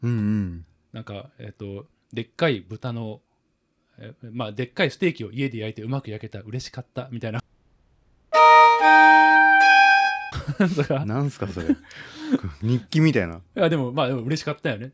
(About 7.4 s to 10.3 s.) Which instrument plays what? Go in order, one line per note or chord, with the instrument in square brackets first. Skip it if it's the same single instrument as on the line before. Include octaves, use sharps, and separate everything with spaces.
[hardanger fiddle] A#4 [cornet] D#5
[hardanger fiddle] D#4 [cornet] G5
[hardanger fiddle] G#5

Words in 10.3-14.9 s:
と かなんすかそれ。日記みたいな。いやでもまあでも嬉しかったよね。